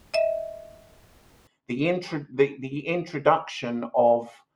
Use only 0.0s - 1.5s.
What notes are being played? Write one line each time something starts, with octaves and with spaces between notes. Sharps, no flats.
D#5 E5